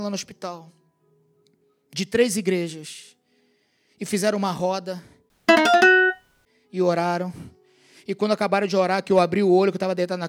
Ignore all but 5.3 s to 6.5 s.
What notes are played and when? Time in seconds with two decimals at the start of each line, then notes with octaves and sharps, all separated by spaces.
5.49 E4
5.57 D#4
5.65 F5
5.74 F4
5.82 F#4